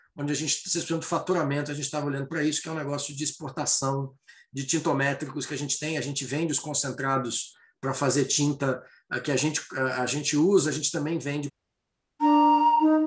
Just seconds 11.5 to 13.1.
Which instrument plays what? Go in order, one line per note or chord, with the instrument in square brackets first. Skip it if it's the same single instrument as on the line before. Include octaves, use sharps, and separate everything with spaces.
[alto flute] D4 [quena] A#5
[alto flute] D#4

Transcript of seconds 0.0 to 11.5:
onde a gente, 6% do faturamento, a gente estava olhando para isso, que é um negócio de exportação de tintométricos que a gente tem. A gente vende os concentrados para fazer tinta uh, que a gente, uh, a gente usa, a gente também vende